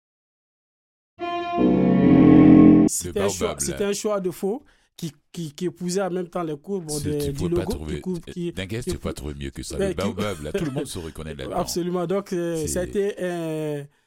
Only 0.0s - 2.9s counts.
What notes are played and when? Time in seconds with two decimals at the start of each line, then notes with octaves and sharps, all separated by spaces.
1.20 F4
1.58 B1 C#3 A3
2.02 F1